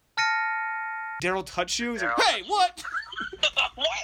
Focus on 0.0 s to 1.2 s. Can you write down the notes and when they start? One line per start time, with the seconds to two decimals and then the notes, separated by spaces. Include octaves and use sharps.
0.17 A5 F6 A6 A#6 C#7 D#7